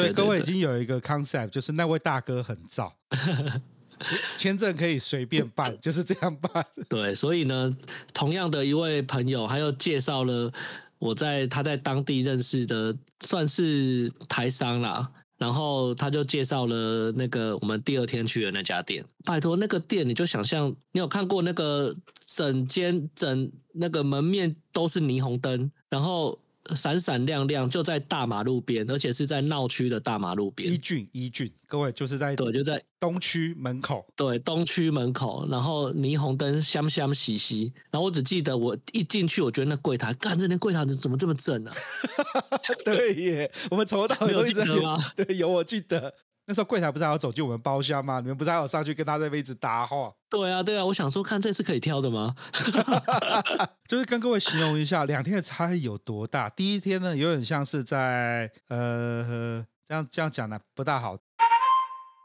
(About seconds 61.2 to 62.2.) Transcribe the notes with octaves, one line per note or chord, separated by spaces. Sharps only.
A#5
A#5
C6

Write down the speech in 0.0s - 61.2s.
所以各位已经有一个 concept，就是那位大哥很燥，签证可以随便办， 就是这样办。对，所以呢，同样的一位朋友，还有介绍了我在他在当地认识的，算是台商啦。然后他就介绍了那个我们第二天去的那家店。拜托，那个店你就想象，你有看过那个整间整那个门面都是霓虹灯，然后。闪闪亮亮，就在大马路边，而且是在闹区的大马路边。一郡一郡，各位就是在对，就在东区门口。对，东区门口，然后霓虹灯香香兮兮。然后我只记得我一进去，我觉得那柜台，干，这连柜台怎么这么正呢、啊？对耶，我们从头到尾都记得吗？对，有我记得。那时候柜台不是还要走进我们包厢吗？你们不是还有上去跟他在那边一直搭话？对啊，对啊，我想说，看这是可以挑的吗？就是跟各位形容一下，两天的差异有多大。第一天呢，有点像是在呃这样这样讲呢不大好。